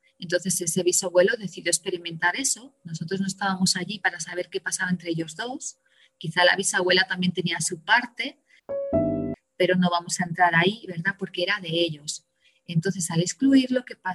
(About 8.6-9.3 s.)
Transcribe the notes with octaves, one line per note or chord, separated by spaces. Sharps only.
C#5
G1 G2 D#3 E5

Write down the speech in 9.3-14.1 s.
pero no vamos a entrar ahí, ¿verdad? Porque era de ellos. Entonces, al excluirlo, ¿qué,